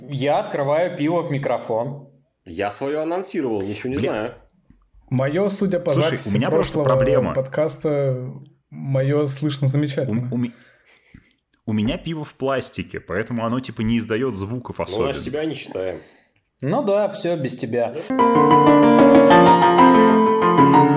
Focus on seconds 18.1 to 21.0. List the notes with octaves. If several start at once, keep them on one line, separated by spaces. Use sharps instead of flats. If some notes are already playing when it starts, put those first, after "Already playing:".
Already playing: C4
A#3 B5
D3 C6
D3 B5
D4
A#3
C#4
C#4
F3 A5
F3 A#5
F3 A#5
C4 B5
A3
A3
A3
F3 C6
C#3 B5
D3 A#5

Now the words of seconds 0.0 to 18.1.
я открываю пиво в микрофон. Я свое анонсировал, ничего не Блин. знаю. Мое, судя по Слушай, записи у меня прошлого проблема. подкаста, мое слышно замечательно. У, у, у меня пиво в пластике, поэтому оно типа не издает звуков особенно. Ну, значит, тебя не считаем. Ну да, все без тебя.